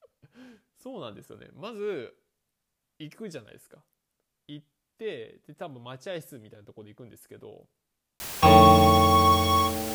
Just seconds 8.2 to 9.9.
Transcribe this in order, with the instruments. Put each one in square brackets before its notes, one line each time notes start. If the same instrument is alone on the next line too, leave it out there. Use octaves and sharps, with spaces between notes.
[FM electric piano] F2 D3 [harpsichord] A2 D#3 [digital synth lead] C#6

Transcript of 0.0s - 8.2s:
そうなんですよね。まず行くじゃないですか。行ってってで多分待合室みたいなところで行くんですけど